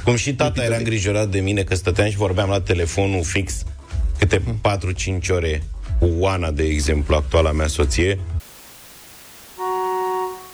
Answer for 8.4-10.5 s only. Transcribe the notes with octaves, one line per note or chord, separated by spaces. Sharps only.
F#4 A#5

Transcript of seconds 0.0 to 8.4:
Cum și tata era îngrijorat de mine că stăteam și vorbeam la telefonul fix câte 4-5 ore cu Oana, de exemplu, actuala mea soție,